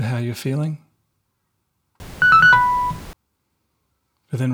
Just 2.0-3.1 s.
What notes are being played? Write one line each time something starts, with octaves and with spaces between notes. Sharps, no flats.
F#6
E6
F#6
B5